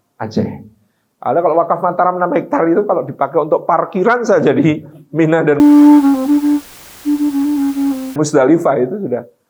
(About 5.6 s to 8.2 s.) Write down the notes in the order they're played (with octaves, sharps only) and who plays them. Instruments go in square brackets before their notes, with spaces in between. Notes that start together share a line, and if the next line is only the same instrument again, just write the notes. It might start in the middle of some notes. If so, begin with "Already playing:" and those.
Already playing: [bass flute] D4
C#4
C4
D4
D4
D4
D4
C#4
D4
C#4
C#4
C4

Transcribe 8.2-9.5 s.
Musdalifah itu sudah